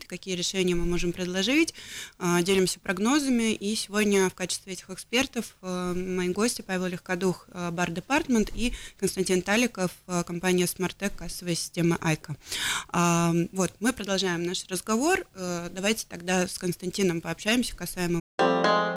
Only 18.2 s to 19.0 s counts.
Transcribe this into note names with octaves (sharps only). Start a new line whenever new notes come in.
F3 G3 A3 C4
G#3